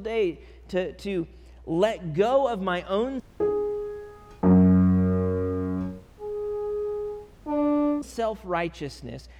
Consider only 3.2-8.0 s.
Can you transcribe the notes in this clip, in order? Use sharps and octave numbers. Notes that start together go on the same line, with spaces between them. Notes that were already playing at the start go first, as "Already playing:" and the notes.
G#4
F#2
G#4
D4